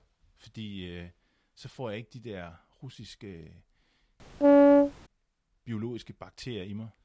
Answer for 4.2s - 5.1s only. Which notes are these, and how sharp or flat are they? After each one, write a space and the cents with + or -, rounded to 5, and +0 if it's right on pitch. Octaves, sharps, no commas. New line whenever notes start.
C#4 +45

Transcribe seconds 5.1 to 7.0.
biologiske bakterier i mig.